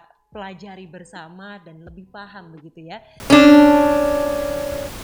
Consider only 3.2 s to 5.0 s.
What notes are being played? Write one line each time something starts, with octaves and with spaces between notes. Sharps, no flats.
C#4 D4